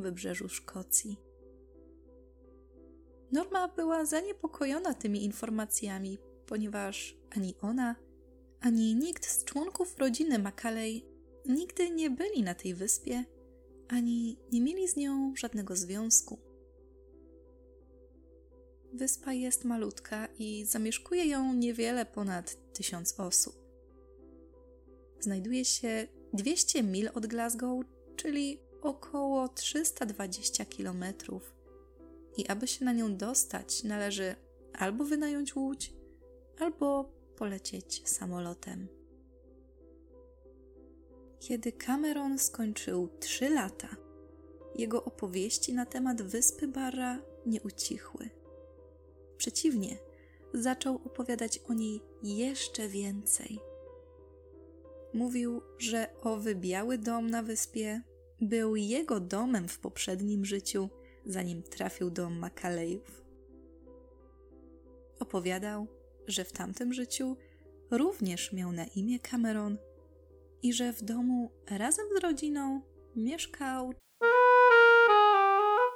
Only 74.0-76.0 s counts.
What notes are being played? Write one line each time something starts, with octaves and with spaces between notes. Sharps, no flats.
A#4
B4
A#4
G#4
G4
G#4
B4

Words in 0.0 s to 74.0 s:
wybrzeżu Szkocji. Norma była zaniepokojona tymi informacjami, ponieważ ani ona, ani nikt z członków rodziny Makalej nigdy nie byli na tej wyspie, ani nie mieli z nią żadnego związku. Wyspa jest malutka i zamieszkuje ją niewiele ponad tysiąc osób znajduje się 200 mil od Glasgow, czyli około 320 km. I aby się na nią dostać, należy albo wynająć łódź, albo polecieć samolotem. Kiedy Cameron skończył 3 lata, jego opowieści na temat wyspy Barra nie ucichły. Przeciwnie, zaczął opowiadać o niej jeszcze więcej– Mówił, że owy biały dom na wyspie był jego domem w poprzednim życiu, zanim trafił do Makalejów. Opowiadał, że w tamtym życiu również miał na imię Cameron i że w domu razem z rodziną mieszkał